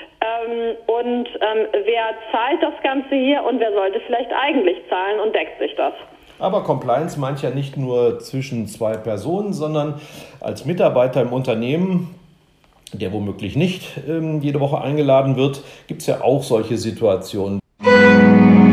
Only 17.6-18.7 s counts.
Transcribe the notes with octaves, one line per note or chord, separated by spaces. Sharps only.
G#2 F#3 B3 B4